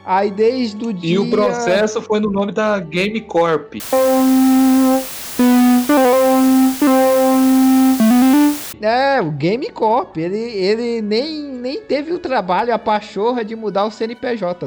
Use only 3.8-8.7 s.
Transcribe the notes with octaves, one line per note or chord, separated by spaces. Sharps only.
C4
B3
D4
C4
B3
C4
D4
C4
A3
B3
C4
D4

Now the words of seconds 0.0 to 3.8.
Aí desde o dia. E o processo foi no nome da Game Corp.